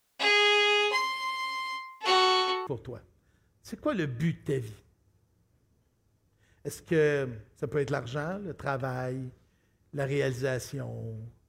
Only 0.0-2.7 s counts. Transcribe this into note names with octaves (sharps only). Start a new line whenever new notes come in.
G#4
C6
F#4 A4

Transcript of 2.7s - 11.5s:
pour toi? C'est quoi le but de ta vie? Est-ce que ça peut être l'argent, le travail, la réalisation?